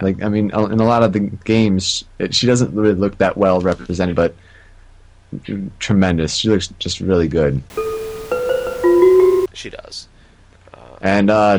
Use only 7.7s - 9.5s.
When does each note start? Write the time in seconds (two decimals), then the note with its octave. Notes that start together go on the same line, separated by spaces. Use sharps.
7.77 A4
8.32 B4
8.49 C5
8.67 B4
8.84 F4
9.02 F#4
9.20 G4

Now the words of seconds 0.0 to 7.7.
Like I mean, in a lot of the games, it, she doesn't really look that well represented, but tremendous. She looks just really good.